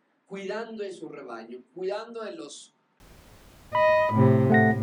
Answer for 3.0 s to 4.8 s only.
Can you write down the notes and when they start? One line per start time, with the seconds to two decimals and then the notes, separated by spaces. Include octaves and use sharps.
3.75 D#5 B5
4.13 A2 C3
4.50 A2 A3 F#5 A#6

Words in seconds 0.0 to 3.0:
cuidando de su rebaño, cuidando de los